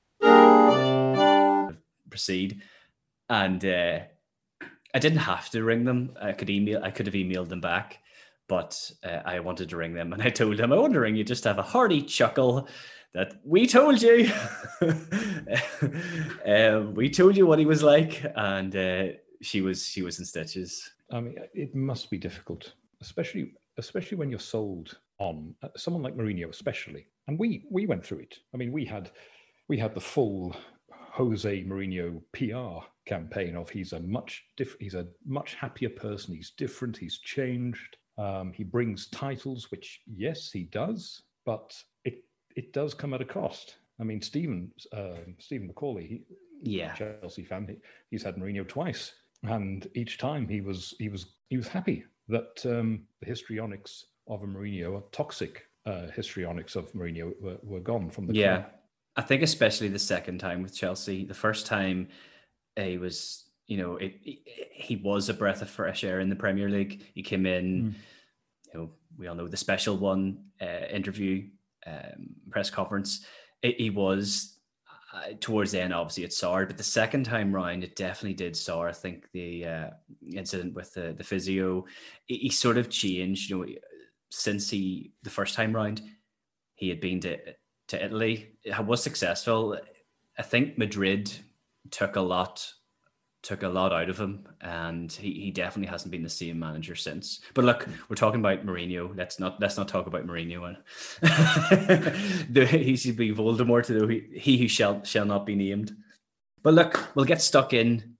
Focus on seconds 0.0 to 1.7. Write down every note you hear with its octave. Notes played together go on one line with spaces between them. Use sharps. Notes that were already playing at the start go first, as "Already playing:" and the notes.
G3 A#3 D4 G#4 A#4
C3 D5
G3 D4 D5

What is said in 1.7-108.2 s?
of proceed, and uh, I didn't have to ring them. I could email. I could have emailed them back, but uh, I wanted to ring them, and I told them I want to ring you just to have a hearty chuckle that we told you. um, we told you what he was like, and uh, she was she was in stitches. I mean, it must be difficult, especially especially when you're sold on uh, someone like Mourinho, especially. And we we went through it. I mean, we had we had the full Jose Mourinho PR campaign of he's a much diff- he's a much happier person. He's different. He's changed. Um, he brings titles, which yes, he does, but it it does come at a cost. I mean, Stephen uh, Stephen McCauley, he, yeah, Chelsea fan, he, he's had Mourinho twice, and each time he was he was he was happy that um, the histrionics of a Mourinho, or toxic uh, histrionics of Mourinho, were, were gone from the yeah. club. I think especially the second time with Chelsea. The first time he was, you know, it, it, he was a breath of fresh air in the Premier League. He came in, mm. you know, we all know the special one uh, interview, um, press conference. It, he was uh, towards the end, obviously it soured, but the second time round, it definitely did sour. I think the uh, incident with the, the physio, he, he sort of changed. You know, since he the first time round, he had been to to Italy. It was successful. I think Madrid took a lot took a lot out of him, and he, he definitely hasn't been the same manager since. But look, we're talking about Mourinho. Let's not let's not talk about Mourinho. he should be Voldemort, though he, he who shall shall not be named. But look, we'll get stuck in.